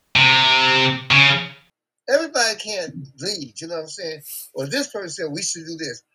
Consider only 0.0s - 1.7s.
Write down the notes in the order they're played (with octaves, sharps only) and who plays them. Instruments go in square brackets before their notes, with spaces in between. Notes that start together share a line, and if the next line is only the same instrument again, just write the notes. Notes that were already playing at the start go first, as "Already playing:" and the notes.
[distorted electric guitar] C3
C#3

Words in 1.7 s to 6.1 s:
Everybody can't lead, you know what I'm saying? Or this person said we should do this.